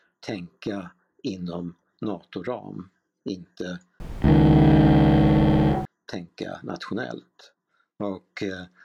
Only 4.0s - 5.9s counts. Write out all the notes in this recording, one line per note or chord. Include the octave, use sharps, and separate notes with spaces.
C#2 D#3